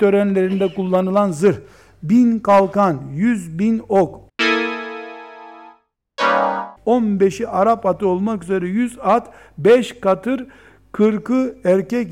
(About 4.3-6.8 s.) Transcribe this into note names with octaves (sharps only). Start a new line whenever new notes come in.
A#3 E4 A4 G#5 D#6
G3 A#3 C#4 D#4 B4 C#5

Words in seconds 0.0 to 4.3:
törenlerinde kullanılan zırh, 1000 kalkan, 100 bin ok,